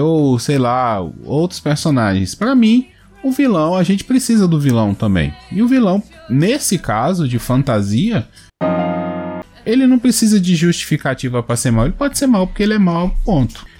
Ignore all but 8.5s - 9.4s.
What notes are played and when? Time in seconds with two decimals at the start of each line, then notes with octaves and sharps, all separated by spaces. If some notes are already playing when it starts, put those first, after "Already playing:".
8.61 F#2 F3 C4 D#4 D#5
8.79 F5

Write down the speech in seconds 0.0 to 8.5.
Ou sei lá, outros personagens. Para mim, o vilão, a gente precisa do vilão também. E o vilão, nesse caso de fantasia,